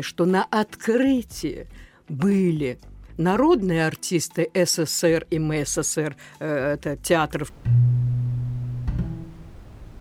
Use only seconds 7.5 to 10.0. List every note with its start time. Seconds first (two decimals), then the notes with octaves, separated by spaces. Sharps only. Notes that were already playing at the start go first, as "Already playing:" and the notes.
7.65 B2
8.87 D3
8.98 E3